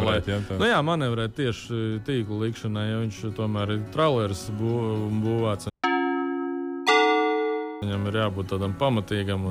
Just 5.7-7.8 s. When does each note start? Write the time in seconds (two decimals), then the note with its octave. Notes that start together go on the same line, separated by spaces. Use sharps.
5.84 C#4 F4
6.87 D#4 A4 F#5 A#5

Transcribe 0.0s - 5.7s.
lai, jā, tā. Nu, jā, manevrēt tieši tīklu likšanai, jo viņš tomēr ir trauleris bū, būvēts,